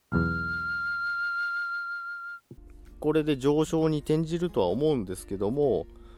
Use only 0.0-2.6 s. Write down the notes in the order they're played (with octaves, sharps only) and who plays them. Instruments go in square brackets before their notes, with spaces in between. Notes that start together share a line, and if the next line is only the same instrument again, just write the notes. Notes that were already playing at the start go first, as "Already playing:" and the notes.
[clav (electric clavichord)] B1 E2 [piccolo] F6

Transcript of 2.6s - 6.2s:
これで上昇に転じるとは思うんですけども